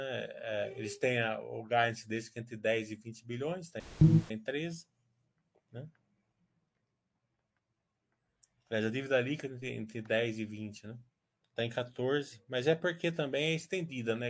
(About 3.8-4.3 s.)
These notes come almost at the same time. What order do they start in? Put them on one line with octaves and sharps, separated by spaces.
D#3 E3 A2